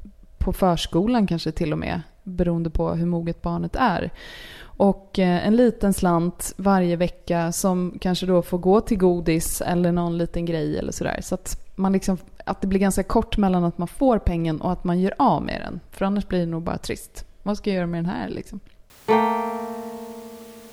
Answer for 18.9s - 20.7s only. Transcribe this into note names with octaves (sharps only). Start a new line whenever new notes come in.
A3 A#3 G5